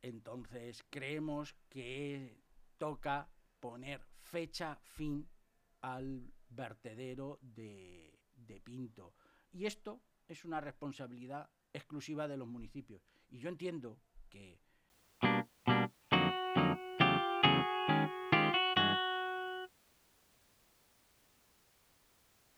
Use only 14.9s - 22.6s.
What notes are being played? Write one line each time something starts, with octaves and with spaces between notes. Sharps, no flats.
B2 G3 A#3 D4
B2 G3 A#3 D4
F2 D3 F#3 A#3 D#4 F#4
F2 D3 F#3 A#3 D#4
E2 C#3 F#3 A3 F4 G4
E2 C#3 F#3 A3 F#4 G#4
D#3 G#3 C#4
D#3 G#3 C#4 F4 G4
F#4
G2 E3 G#3 F#4